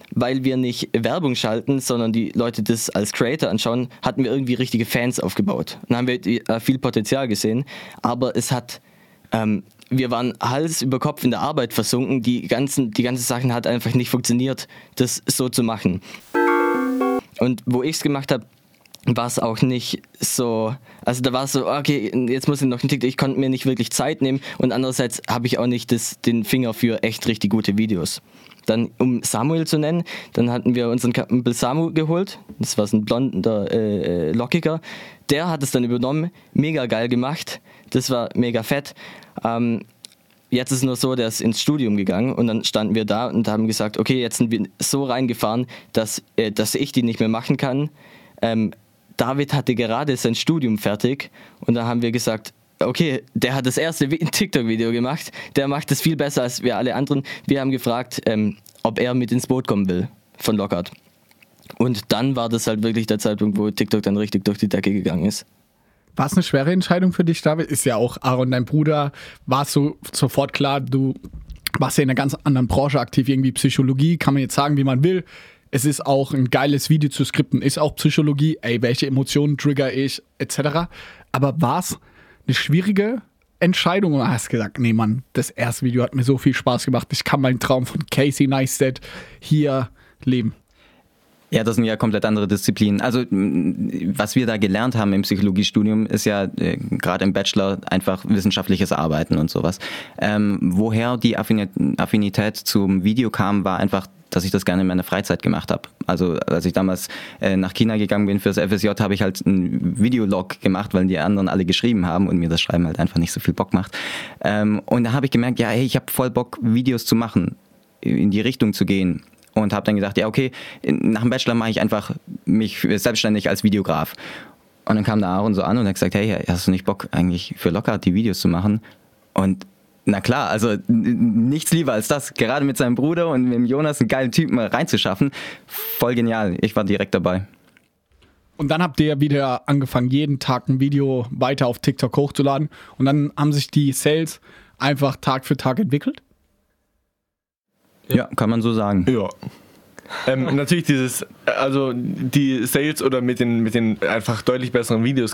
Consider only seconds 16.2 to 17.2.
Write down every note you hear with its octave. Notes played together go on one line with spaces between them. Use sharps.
D4 F4 A#4 A5 E6 G6
C#6 D6 F6 G6 C7 C#7
B4
C4
C4
G4 B4 F#5 C#6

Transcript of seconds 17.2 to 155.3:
Und wo ich es gemacht habe, war es auch nicht so, also da war es so, okay, jetzt muss ich noch einen TikTok, ich konnte mir nicht wirklich Zeit nehmen und andererseits habe ich auch nicht das, den Finger für echt richtig gute Videos. Dann, um Samuel zu nennen, dann hatten wir unseren Kumpel Samu geholt, das war so ein blonder, äh, äh, lockiger, der hat es dann übernommen, mega geil gemacht, das war mega fett. Ähm, jetzt ist nur so, der ist ins Studium gegangen und dann standen wir da und haben gesagt, okay, jetzt sind wir so reingefahren, dass, äh, dass ich die nicht mehr machen kann. Ähm, David hatte gerade sein Studium fertig und da haben wir gesagt, okay, der hat das erste TikTok-Video gemacht, der macht das viel besser als wir alle anderen. Wir haben gefragt, ähm, ob er mit ins Boot kommen will von Lockhart. Und dann war das halt wirklich der Zeitpunkt, wo TikTok dann richtig durch die Decke gegangen ist. War es eine schwere Entscheidung für dich, David? Ist ja auch Aaron, dein Bruder. War es so sofort klar, du warst ja in einer ganz anderen Branche aktiv, irgendwie Psychologie, kann man jetzt sagen, wie man will es ist auch ein geiles Video zu skripten, ist auch Psychologie, ey, welche Emotionen trigger ich, etc. Aber war es eine schwierige Entscheidung oder hast gesagt, nee Mann, das erste Video hat mir so viel Spaß gemacht, ich kann meinen Traum von Casey Neistat hier leben? Ja, das sind ja komplett andere Disziplinen. Also was wir da gelernt haben im Psychologiestudium, ist ja äh, gerade im Bachelor einfach wissenschaftliches Arbeiten und sowas. Ähm, woher die Affinität zum Video kam, war einfach dass ich das gerne in meiner Freizeit gemacht habe. Also als ich damals äh, nach China gegangen bin fürs FSJ, habe ich halt einen Videolog gemacht, weil die anderen alle geschrieben haben und mir das Schreiben halt einfach nicht so viel Bock macht. Ähm, und da habe ich gemerkt, ja, hey, ich habe voll Bock, Videos zu machen, in die Richtung zu gehen und habe dann gesagt, ja okay, nach dem Bachelor mache ich einfach mich selbstständig als Videograf. Und dann kam der Aaron so an und hat gesagt, hey, hast du nicht Bock eigentlich für locker die Videos zu machen? Und na klar, also nichts lieber als das, gerade mit seinem Bruder und mit dem Jonas einen geilen Typen reinzuschaffen. Voll genial, ich war direkt dabei. Und dann habt ihr wieder angefangen, jeden Tag ein Video weiter auf TikTok hochzuladen. Und dann haben sich die Sales einfach Tag für Tag entwickelt? Ja, kann man so sagen. Ja. Ähm, natürlich dieses, also die Sales oder mit den, mit den einfach deutlich besseren Videos